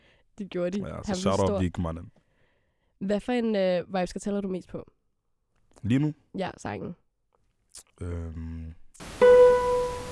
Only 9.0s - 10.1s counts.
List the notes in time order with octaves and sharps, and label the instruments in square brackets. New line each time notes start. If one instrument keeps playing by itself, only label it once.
[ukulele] B4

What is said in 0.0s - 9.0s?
Det gjorde de. Ja, så shout out Vig, manden. Hvad for en øh, Vibes Cartel er du mest på? Lige nu, Ja, sangen. øhm,